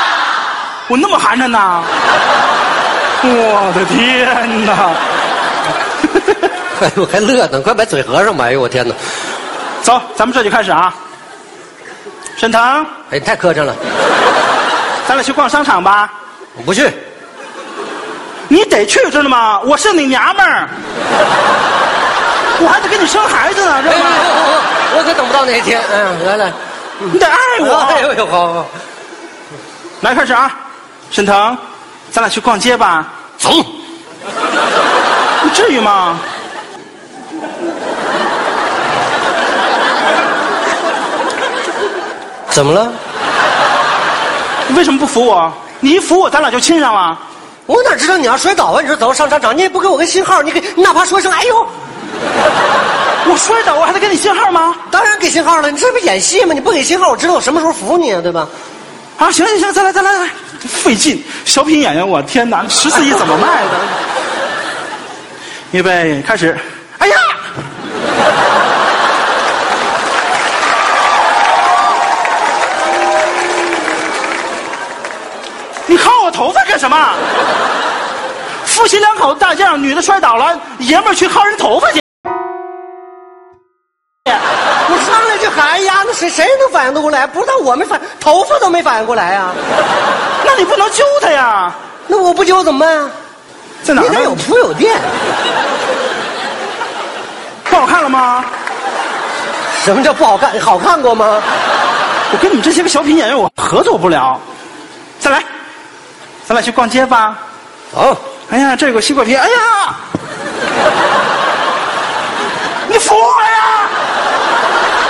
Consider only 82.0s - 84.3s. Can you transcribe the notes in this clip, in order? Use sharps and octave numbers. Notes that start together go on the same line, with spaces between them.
F4 F#4 A#5 B5 D#6